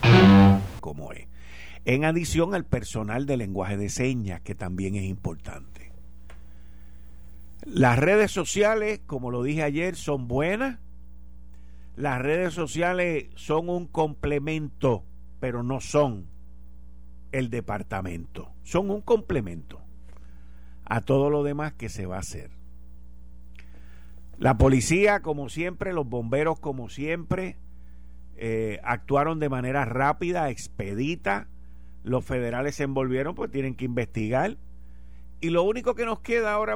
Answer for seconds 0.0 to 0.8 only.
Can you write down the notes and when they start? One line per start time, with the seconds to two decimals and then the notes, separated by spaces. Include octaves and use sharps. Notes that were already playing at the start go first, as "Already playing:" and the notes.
0.04 A#2
0.12 F#3
0.20 G2